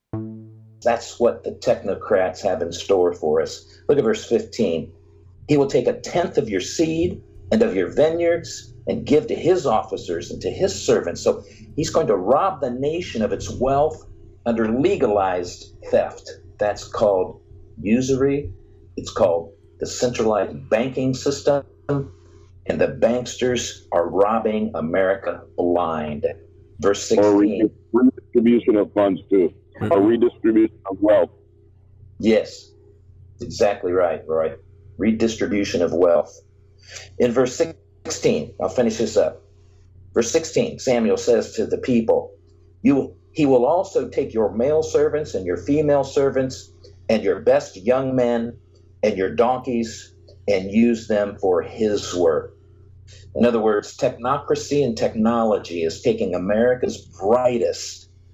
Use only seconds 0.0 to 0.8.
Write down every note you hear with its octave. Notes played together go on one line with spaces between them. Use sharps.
A2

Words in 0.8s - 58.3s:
That's what the technocrats have in store for us. Look at verse 15. He will take a tenth of your seed and of your vineyards and give to his officers and to his servants. So he's going to rob the nation of its wealth under legalized theft. That's called usury. It's called the centralized banking system. And the banksters are robbing America blind. Verse Or 16. redistribution of funds too. Or redistribution of wealth. Yes, exactly right, Roy. Redistribution of wealth. In verse 16, I'll finish this up. Verse 16, Samuel says to the people, you, He will also take your male servants and your female servants and your best young men and your donkeys and use them for His work. In other words, technocracy and technology is taking America's brightest